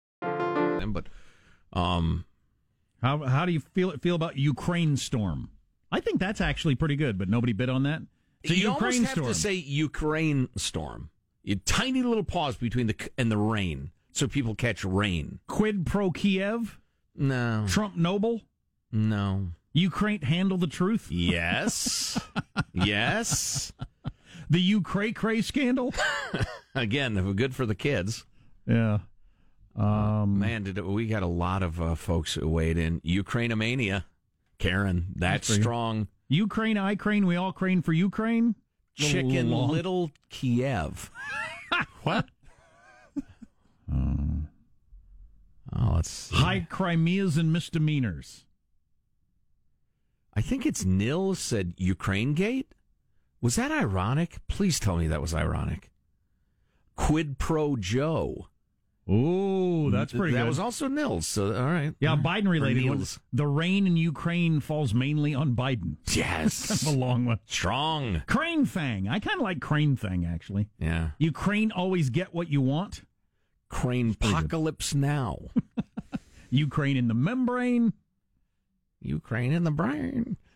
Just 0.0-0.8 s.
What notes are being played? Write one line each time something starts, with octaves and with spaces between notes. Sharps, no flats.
D3 F3 F4
F4
D3 F3 D4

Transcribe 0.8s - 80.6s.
him, but um, How how do you feel feel about Ukraine storm? I think that's actually pretty good, but nobody bid on that. A you Ukraine almost have storm. to say Ukraine storm. A tiny little pause between the and the rain, so people catch rain. Quid pro Kiev, No, Trump noble, no. Ukraine handle the truth, Yes, yes. the Ukraine cray scandal. Again, good for the kids. yeah, Man, did we got a lot of uh, folks who weighed in. Ukrainemania, Karen, that's strong. Ukraine, I crane, we all crane for Ukraine. Chicken Long. Little Kiev. what? oh, let's see. High Crimeas and misdemeanors. I think it's Nil said Ukraine Gate. Was that ironic? Please tell me that was ironic. Quid pro Joe. Ooh, that's pretty that good. was also Nils. So all right. yeah, Biden related ones. The rain in Ukraine falls mainly on Biden. Yes. a long one. Strong. Crane Fang. I kind of like Crane Fang actually. Yeah. Ukraine always get what you want. Crane apocalypse now. Ukraine in the membrane. Ukraine in the brain.